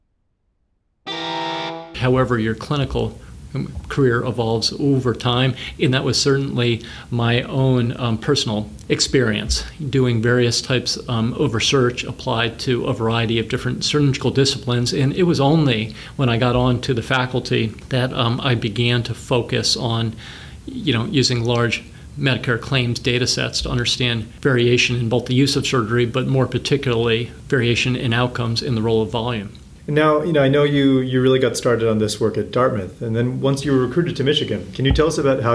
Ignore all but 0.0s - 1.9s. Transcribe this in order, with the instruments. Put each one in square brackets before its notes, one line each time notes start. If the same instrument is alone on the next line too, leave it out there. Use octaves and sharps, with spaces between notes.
[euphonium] E3 [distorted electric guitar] G4 A#4